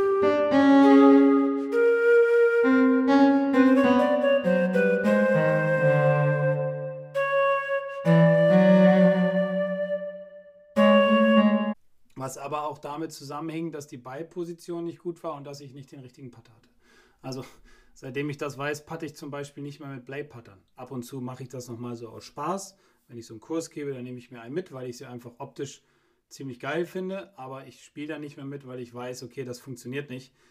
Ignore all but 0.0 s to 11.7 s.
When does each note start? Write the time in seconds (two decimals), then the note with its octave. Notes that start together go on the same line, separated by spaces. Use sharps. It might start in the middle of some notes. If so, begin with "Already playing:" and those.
Already playing: G4
0.22 D4
0.52 C#4
0.83 G#4
1.72 A#4
2.64 C4
3.08 C#4
3.54 C4 B4
3.65 C5
3.76 C#5
3.84 B3
3.99 D5
4.21 C#5
4.44 F#3 C5
4.74 G3 B4
5.04 G#3 C5
5.35 D#3
5.79 D3
7.15 C#5
8.05 E3 D5
8.50 F#3
10.77 G#3 C#5
11.07 A3
11.37 G#3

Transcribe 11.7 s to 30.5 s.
Was aber auch damit zusammenhing, dass die Ballposition nicht gut war und dass ich nicht den richtigen Putt hatte. Also seitdem ich das weiß, putte ich zum Beispiel nicht mehr mit Blade-Puttern. Ab und zu mache ich das nochmal so aus Spaß. Wenn ich so einen Kurs gebe, dann nehme ich mir einen mit, weil ich sie einfach optisch ziemlich geil finde. Aber ich spiele da nicht mehr mit, weil ich weiß, okay, das funktioniert nicht.